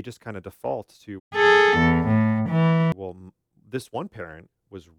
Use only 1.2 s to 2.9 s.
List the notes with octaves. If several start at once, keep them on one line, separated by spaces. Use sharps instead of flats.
G#4 A4
E2
A2
E3